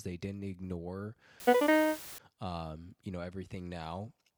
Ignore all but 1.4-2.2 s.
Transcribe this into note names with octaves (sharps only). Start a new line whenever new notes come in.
B3
B4
D4
D#4